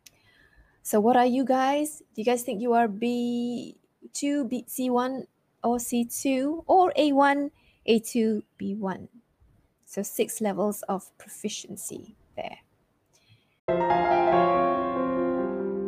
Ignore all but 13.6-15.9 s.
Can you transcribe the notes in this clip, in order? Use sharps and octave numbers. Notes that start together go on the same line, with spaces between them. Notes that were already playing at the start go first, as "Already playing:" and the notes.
F3 C5 E5
A#5
F3 F5 G#5
F5
F4 E5 G5
E5
F3 C#5 F5
C4
F4
C4
F4
G3
G3